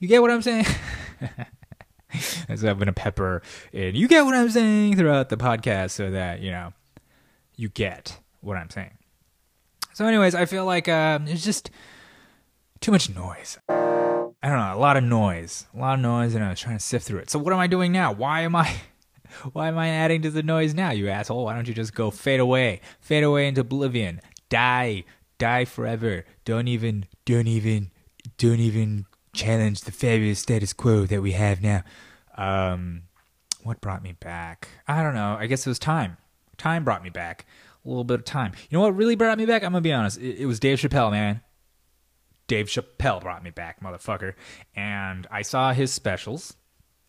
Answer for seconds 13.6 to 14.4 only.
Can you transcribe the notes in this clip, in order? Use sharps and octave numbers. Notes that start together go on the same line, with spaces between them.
A#2 D#3 F3